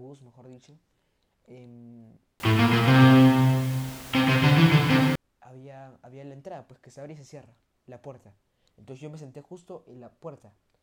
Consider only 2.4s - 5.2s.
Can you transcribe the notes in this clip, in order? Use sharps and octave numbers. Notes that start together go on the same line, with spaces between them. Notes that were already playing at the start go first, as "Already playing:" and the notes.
A2
A#2
A#2
C3
C3
C3
D3
E3
D3
C3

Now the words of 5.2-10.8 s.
había, había la entrada, pues que se abre y se cierra. la puerta. Entonces yo me senté justo en la puerta.